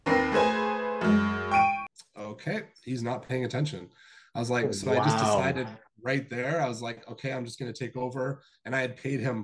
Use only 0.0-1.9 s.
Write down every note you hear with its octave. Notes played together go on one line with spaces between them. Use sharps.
D#2 C4 A#4 B4 A#6 C7
A3 G#4 B4 C5 G#5
F#2 G#3
G5 C#6 D7 D#7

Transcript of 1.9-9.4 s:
"Okay, he's not paying attention." I was like, so wow. I just decided right there. I was like, okay, I'm just going to take over, and I had paid him